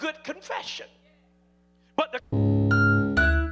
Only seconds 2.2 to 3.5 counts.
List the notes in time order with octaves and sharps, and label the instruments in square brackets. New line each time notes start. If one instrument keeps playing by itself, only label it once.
[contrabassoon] C#2 [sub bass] G#2
[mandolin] F6
[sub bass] D2 [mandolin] E4 F#6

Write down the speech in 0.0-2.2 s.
good confession. But the